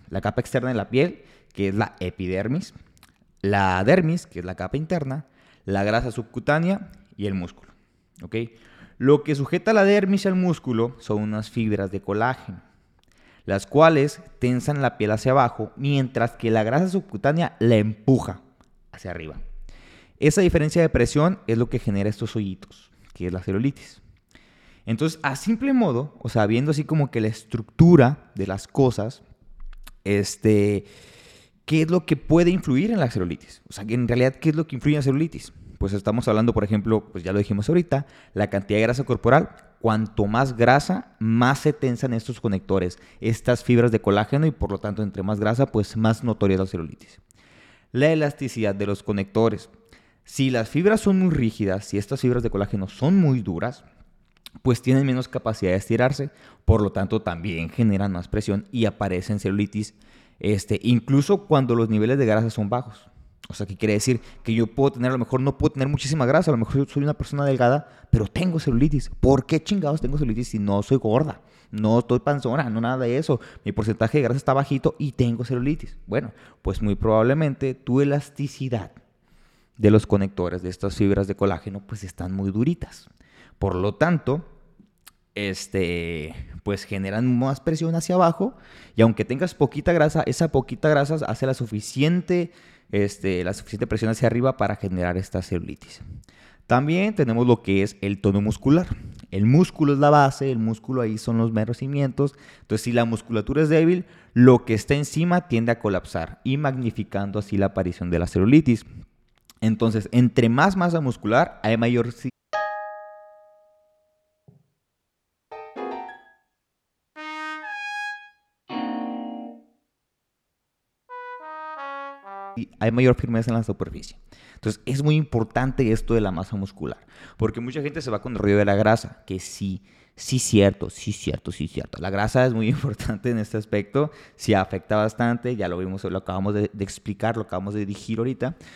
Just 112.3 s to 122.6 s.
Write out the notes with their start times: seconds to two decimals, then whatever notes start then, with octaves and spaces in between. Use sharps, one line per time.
112.53 D#5 G#5
115.51 A4 D#5 G5 A5
115.75 A#3 C4 F4 F#4 G#4 B4
115.90 E5 F#5 G5 A5 A#5
116.08 G#6
117.17 D#4
117.64 G#5
118.70 A#3 C4 D4 D#4 F#4
121.10 B4
121.41 D#4
121.77 C#4
122.24 G3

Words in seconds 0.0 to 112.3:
La capa externa de la piel, que es la epidermis, la dermis, que es la capa interna, la grasa subcutánea y el músculo. ¿ok? Lo que sujeta la dermis al músculo son unas fibras de colágeno, las cuales tensan la piel hacia abajo, mientras que la grasa subcutánea la empuja hacia arriba. Esa diferencia de presión es lo que genera estos hoyitos, que es la celulitis. Entonces, a simple modo, o sea, viendo así como que la estructura de las cosas, este, ¿qué es lo que puede influir en la celulitis? O sea, en realidad, ¿qué es lo que influye en la celulitis? Pues estamos hablando, por ejemplo, pues ya lo dijimos ahorita, la cantidad de grasa corporal. Cuanto más grasa, más se tensan estos conectores, estas fibras de colágeno y por lo tanto, entre más grasa, pues más notoria es la celulitis. La elasticidad de los conectores. Si las fibras son muy rígidas, si estas fibras de colágeno son muy duras, pues tienen menos capacidad de estirarse, por lo tanto también generan más presión y aparecen celulitis, este, incluso cuando los niveles de grasa son bajos. O sea, ¿qué quiere decir? Que yo puedo tener, a lo mejor no puedo tener muchísima grasa, a lo mejor soy una persona delgada, pero tengo celulitis. ¿Por qué chingados tengo celulitis si no soy gorda? No estoy panzona, no nada de eso. Mi porcentaje de grasa está bajito y tengo celulitis. Bueno, pues muy probablemente tu elasticidad de los conectores de estas fibras de colágeno pues están muy duritas. Por lo tanto, este, pues generan más presión hacia abajo y aunque tengas poquita grasa, esa poquita grasa hace la suficiente, este, la suficiente presión hacia arriba para generar esta celulitis. También tenemos lo que es el tono muscular. El músculo es la base, el músculo ahí son los meros cimientos. Entonces, si la musculatura es débil, lo que está encima tiende a colapsar y magnificando así la aparición de la celulitis. Entonces, entre más masa muscular, hay mayor,